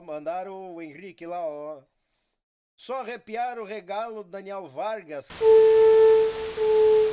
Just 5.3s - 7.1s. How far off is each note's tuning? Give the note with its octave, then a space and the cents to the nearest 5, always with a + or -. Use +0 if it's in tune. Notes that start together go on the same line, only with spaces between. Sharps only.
A4 +5
A4 -30